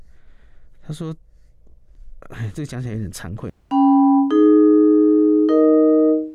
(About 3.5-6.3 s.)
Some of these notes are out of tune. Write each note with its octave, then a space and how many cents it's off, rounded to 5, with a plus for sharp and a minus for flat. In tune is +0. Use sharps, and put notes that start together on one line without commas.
C#4 +0 G5 +5 B5 +0
D#4 -5 G#4 +25
D#4 +0 A#4 +5 D#5 +0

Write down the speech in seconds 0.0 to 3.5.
他说，哎，这讲起来有点惭愧。